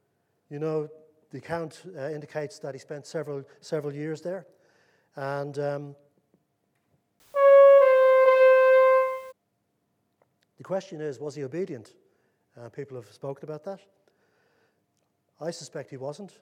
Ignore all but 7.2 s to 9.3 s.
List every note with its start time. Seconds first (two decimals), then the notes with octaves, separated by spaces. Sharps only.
7.35 C#5
7.81 C5
8.26 C5